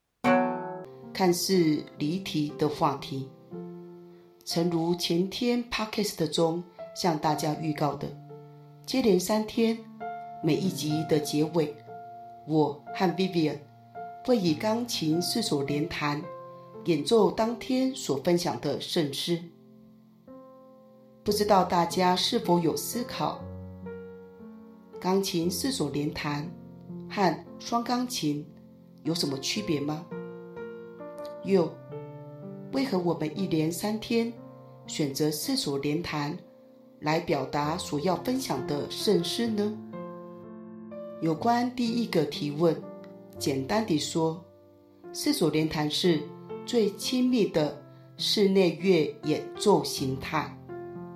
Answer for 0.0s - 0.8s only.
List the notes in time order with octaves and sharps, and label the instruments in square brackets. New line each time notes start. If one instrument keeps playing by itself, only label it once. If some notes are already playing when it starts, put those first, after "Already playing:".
[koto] E3 F#3 G5 [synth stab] B3 C#5 F#5 [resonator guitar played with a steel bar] A4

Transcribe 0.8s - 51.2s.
看似离题的话题，诚如前天 Podcast 中 向大家预告的，接连三天，每一集的结尾，我和 Vivian 会以钢琴四手联弹演奏当天所分享的圣诗。不知道大家是否有思考，钢琴四手联弹和双钢琴有什么区别吗？又，为何我们一连三天选择四手联弹来表达所要分享的圣诗呢？有关第一个提问，简单地说，四手联弹是最亲密的室内乐演奏形态。